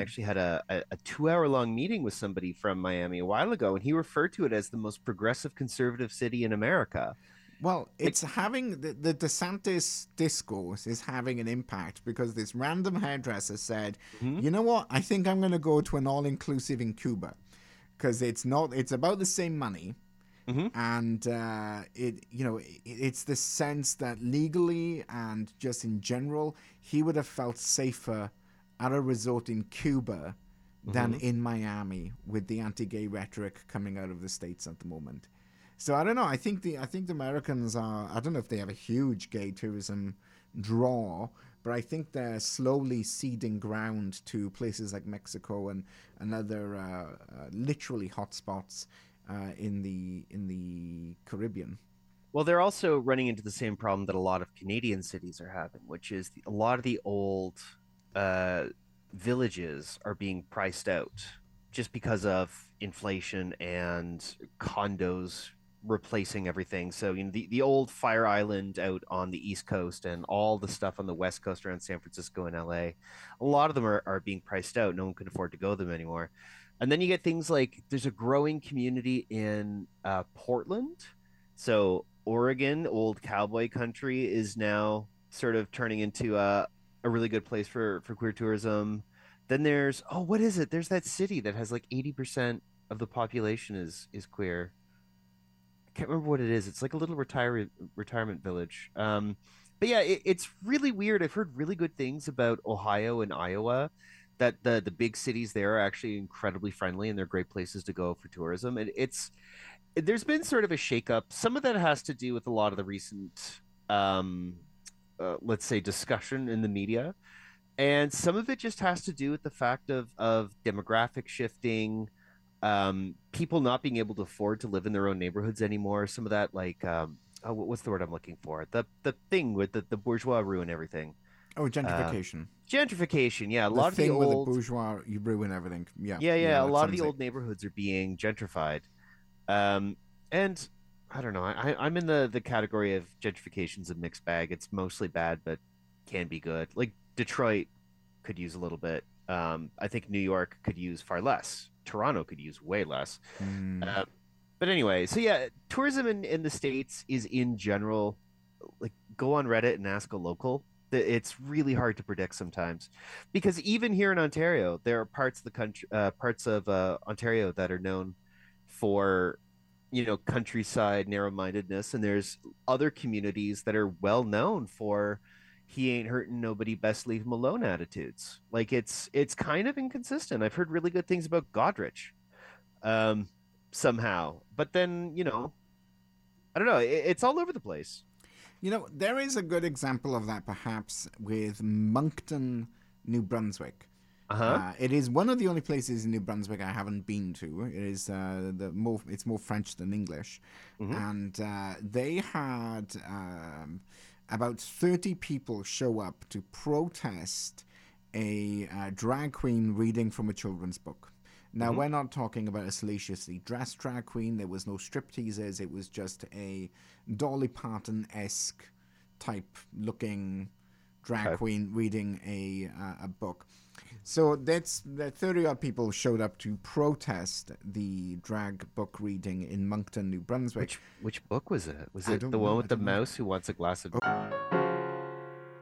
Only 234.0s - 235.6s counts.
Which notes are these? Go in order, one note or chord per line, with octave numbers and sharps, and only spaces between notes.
G#1 F#5 F6
C#5
C#3 F3 F#4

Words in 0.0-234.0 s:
actually had a, a, a two hour long meeting with somebody from Miami a while ago, and he referred to it as the most progressive conservative city in America. Well, it's having the, the DeSantis discourse is having an impact because this random hairdresser said, Mhm. "You know what? I think I'm going to go to an all-inclusive in Cuba because it's not. It's about the same money, Mhm. and uh, it you know it, it's the sense that legally and just in general, he would have felt safer at a resort in Cuba." Than in Miami, with the anti-gay rhetoric coming out of the states at the moment. So I don't know. I think the I think the Americans are. I don't know if they have a huge gay tourism draw, but I think they're slowly ceding ground to places like Mexico and and other uh, uh, literally hotspots uh, in the in the Caribbean. Well, they're also running into the same problem that a lot of Canadian cities are having, which is the, a lot of the old uh, villages are being priced out just because of inflation and condos replacing everything. So, you know, the, the old Fire Island out on the East Coast and all the stuff on the West Coast around San Francisco and LA, a lot of them are, are being priced out. No one can afford to go them anymore. And then you get things like there's a growing community in uh, Portland. So Oregon, old cowboy country, is now sort of turning into a, a really good place for, for queer tourism. Then there's oh, what is it? There's that city that has like eighty percent of the population is is queer. I can't remember what it is. It's like a little retire retirement village. Um, but yeah, it, it's really weird. I've heard really good things about Ohio and Iowa. That the the big cities there are actually incredibly friendly and they're great places to go for tourism. And it's there's been sort of a shakeup. Some of that has to do with a lot of the recent, um, uh, let's say, discussion in the media, and some of it just has to do with the fact of of demographic shifting, um, people not being able to afford to live in their own neighborhoods anymore. Some of that, like, um, oh, what's the word I'm looking for? The the thing with the, the bourgeois ruin everything. Oh, gentrification. Gentrification, yeah. A the lot of the old the bourgeois, you ruin everything. Yeah, yeah, yeah. a lot of the sounds old neighborhoods are being gentrified, um, and I don't know. I, I'm in the the category of gentrification's a mixed bag. It's mostly bad, but can be good. Like Detroit could use a little bit. Um, I think New York could use far less. Toronto could use way less. Mm. Uh, but anyway, so yeah, tourism in, in the states is in general like go on Reddit and ask a local. It's really hard to predict sometimes, because even here in Ontario, there are parts of the country, uh, parts of uh, Ontario that are known for, you know, countryside narrow-mindedness, and there's other communities that are well known for he ain't hurting nobody best leave him alone attitudes. Like it's it's kind of inconsistent. I've heard really good things about Goderich um somehow. But then you know i don't know it, it's all over the place You know, there is a good example of that perhaps with Moncton, New Brunswick. uh-huh Uh, it is one of the only places in New Brunswick I haven't been to. It is uh, the more it's more French than English, Mhm. and uh, they had um, about thirty people show up to protest a uh, drag queen reading from a children's book. Now, Mhm. we're not talking about a salaciously dressed drag queen. There was no strip teasers. It was just a Dolly Parton esque type looking drag Okay. queen reading a uh, a book. So that's that thirty odd people showed up to protest the drag book reading in Moncton, New Brunswick. Which which book was it? Was it the one with the don't know. mouse who wants a glass of milk?